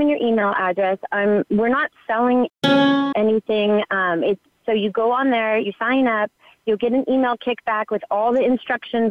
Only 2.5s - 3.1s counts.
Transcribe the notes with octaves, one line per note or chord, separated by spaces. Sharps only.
C#4